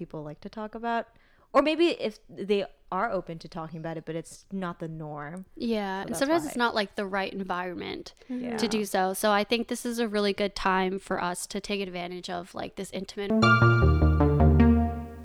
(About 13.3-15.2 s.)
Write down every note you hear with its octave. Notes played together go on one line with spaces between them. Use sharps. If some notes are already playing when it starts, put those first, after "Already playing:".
Already playing: A3
A#2 D6 F6
A#2
D#2
D#2
D3
D#2
A#3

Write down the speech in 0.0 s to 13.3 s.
people like to talk about. Or maybe if they are open to talking about it, but it's not the norm. Yeah, and sometimes why. it's not like the right environment Yeah. to do so. So I think this is a really good time for us to take advantage of like this intimate